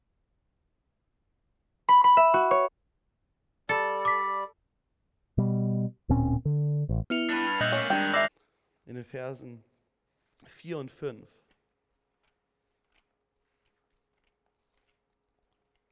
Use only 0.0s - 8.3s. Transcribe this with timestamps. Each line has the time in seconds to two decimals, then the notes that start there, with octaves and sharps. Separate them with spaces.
1.89 B5
2.04 B5
2.17 E5
2.34 F#4
2.51 C#5
3.69 G3 A4 D5
4.05 D6 B6
5.38 B2 G3
6.09 D1 A#2 C4 C#4
6.45 D3
6.89 A1
7.10 B3 E4 F6 C#7 F7
7.30 D4 B4
7.61 G2 A#2 D#5 E5 F#6 G6 A#6 F#7
7.72 A3 A#3 C#4
7.90 G#2 D#3 G3 D4 G5
8.14 D5 E5 E6 A#6 C7 F7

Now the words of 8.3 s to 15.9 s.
in den Versen 4 und 5.